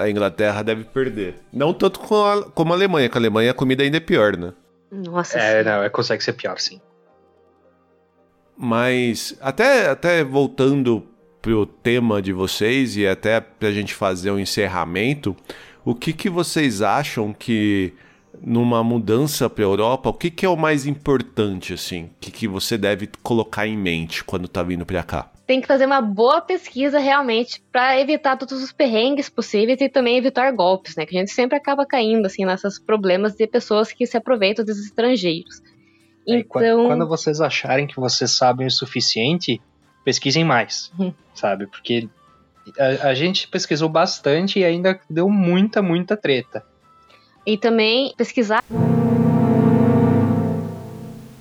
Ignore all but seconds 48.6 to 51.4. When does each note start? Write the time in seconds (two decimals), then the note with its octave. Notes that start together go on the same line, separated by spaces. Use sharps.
48.73 G#2 C3 E3 A3 A#3